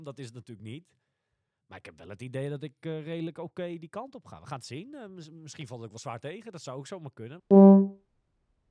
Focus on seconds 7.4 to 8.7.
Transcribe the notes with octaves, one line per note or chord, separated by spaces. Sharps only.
G3